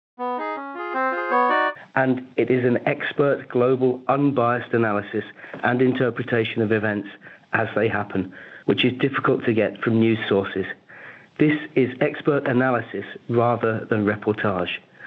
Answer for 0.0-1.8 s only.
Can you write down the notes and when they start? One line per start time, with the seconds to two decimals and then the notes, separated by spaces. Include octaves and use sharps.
0.19 B3
0.38 D#4 G#4
0.56 C#4
0.75 F4 G#4
0.94 C4 C5
1.12 F4 G#4
1.31 B3 C#5
1.49 D#4 F#4 D5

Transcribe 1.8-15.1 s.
and it is an expert global unbiased analysis and interpretation of events as they happen, which is difficult to get from news sources. This is expert analysis rather than reportage.